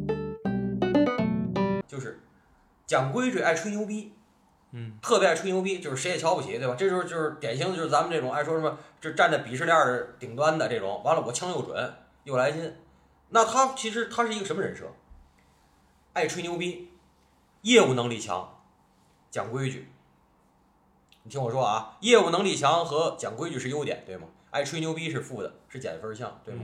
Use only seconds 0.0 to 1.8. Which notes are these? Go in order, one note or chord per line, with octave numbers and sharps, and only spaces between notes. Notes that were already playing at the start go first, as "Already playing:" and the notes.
Already playing: D2 D3 G3
A4
B1 B2 G3 G4
F#4
D4
B3
F#1 E2 B2 F#3 A3
G3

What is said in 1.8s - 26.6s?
就是讲规矩，爱吹牛逼，嗯，特别爱吹牛逼，就是谁也瞧不起，对吧？这时候就是典型的，就是咱们这种爱说什么，就站在鄙视链的顶端的这种。完了，我枪又准又来劲，那他其实他是一个什么人设？爱吹牛逼，业务能力强，讲规矩。你听我说啊，业务能力强和讲规矩是优点，对吗？爱吹牛逼是负的，是减分项，对吗？